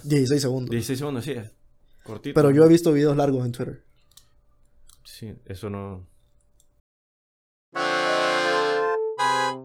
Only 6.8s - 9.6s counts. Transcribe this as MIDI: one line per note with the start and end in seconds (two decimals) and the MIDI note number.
7.75 8.84 50
7.75 8.84 53
7.75 8.84 60
7.75 8.38 73
7.75 8.38 76
7.75 8.38 78
8.05 8.31 75
8.44 8.94 65
8.44 9.10 69
8.44 8.94 72
8.44 8.94 81
9.19 9.62 48
9.19 9.48 68
9.19 9.49 71
9.19 9.49 72
9.19 9.49 80
9.19 9.48 83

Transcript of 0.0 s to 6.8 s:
16 segundos. 16 segundos, sí. Cortito. Pero yo he visto videos largos en Twitter. Sí, eso no.